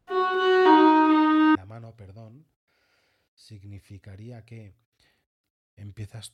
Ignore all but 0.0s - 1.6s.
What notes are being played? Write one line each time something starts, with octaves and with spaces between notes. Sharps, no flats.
F#4
F#4
D#4
D#4